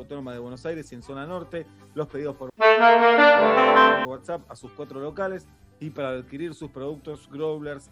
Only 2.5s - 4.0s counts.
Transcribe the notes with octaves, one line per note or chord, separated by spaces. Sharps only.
A3
A#3
A#3
D4
G2 D3 A3
C4
C4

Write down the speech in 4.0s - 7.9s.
WhatsApp a sus cuatro locales. Y para adquirir sus productos, Growlers